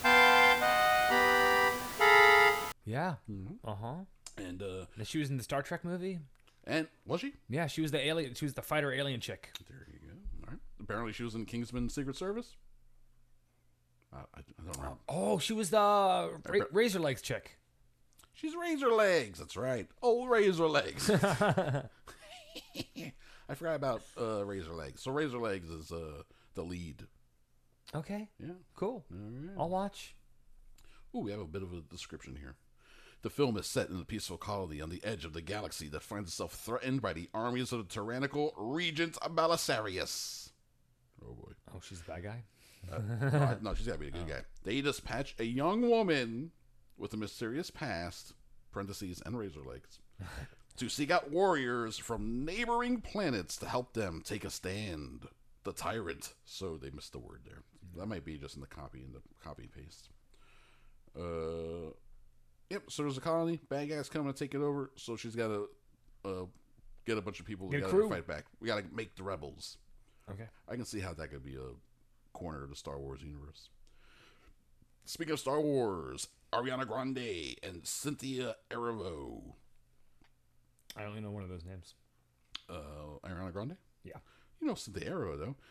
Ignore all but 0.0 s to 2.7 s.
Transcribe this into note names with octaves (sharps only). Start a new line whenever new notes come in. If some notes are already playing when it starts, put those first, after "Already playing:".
B3 F5 G5 A5 C6 G6
D#5 F#5
B3 G4 A#5 B5
G#4 A4 F5 A#5 B5